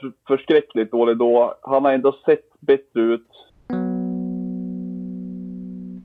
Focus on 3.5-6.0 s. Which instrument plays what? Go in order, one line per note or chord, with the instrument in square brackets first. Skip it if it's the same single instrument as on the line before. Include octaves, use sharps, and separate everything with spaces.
[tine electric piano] F#3 B3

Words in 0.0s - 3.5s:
för, förskräckligt dålig då. Han har ändå sett bättre ut.